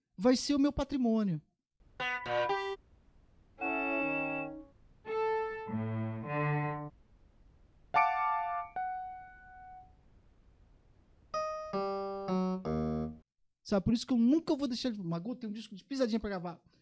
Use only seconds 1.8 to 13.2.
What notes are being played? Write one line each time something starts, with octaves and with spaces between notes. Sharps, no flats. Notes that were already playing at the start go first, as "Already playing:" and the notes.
B3
A#2
G4
C#4 E4 A4 C#5 F#5 E7
D#3 D#4
A4
A2
D3
F5 F#5 A5 D6 C#7 D7
F#5
D#5
G3
F#3
D#2